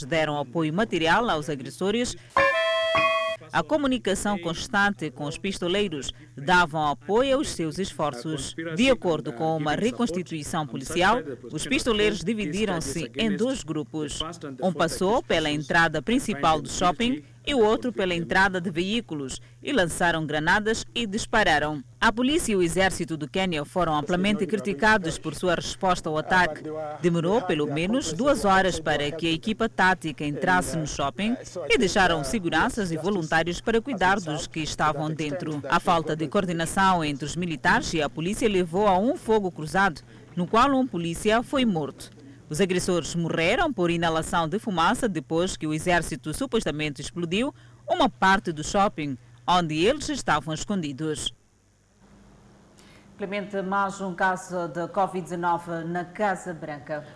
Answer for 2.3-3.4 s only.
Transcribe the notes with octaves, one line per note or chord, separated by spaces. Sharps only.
C#5 C6 A6 D7
E5
C#6 C7 D#7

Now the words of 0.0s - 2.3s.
deram apoio material aos agressores,